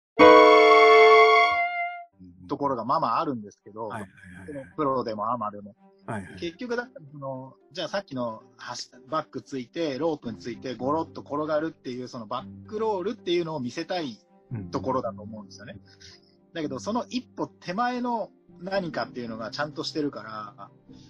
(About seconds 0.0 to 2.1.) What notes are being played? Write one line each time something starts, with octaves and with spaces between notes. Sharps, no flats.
D#4 A4 B4 F5 C#6